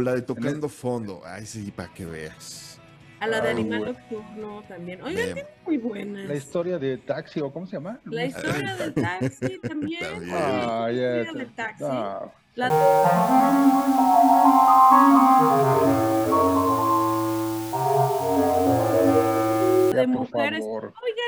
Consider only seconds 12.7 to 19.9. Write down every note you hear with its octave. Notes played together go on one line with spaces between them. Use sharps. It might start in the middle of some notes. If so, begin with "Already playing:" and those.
Already playing: D#3
C#5
F3 F5 A5
A3
C4
C#4
C#4
C4
C#4
C4
C4 F#5 A#5
C#4 F5 A5
C4
C#4 F#5 A#5
C4 A5 C6
C6 D#6
C#4 A#5 C#6
A#3
C4 C6 D#6
D#3
C#3
C3
F#2
A2
F2
F#2 A#5 C#6
F#2
F#2 A5 C6
A2
A5 C6
C3 F#5 A#5
C#3
C3 F5 A5
F#2 F#5 A#5
F2
D#5 F#5
F#2
A#2 C5 D#5
A2
F#2 C#5
A2
A#4
F4
F#4